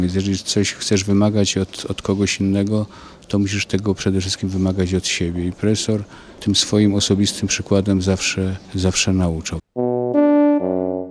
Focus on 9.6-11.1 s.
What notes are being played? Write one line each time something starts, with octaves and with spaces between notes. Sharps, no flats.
B2
D4
F#2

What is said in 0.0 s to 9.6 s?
Więc jeżeli coś chcesz wymagać od, od kogoś innego, to musisz tego przede wszystkim wymagać od siebie. I profesor tym swoim osobistym przykładem zawsze, zawsze nauczał.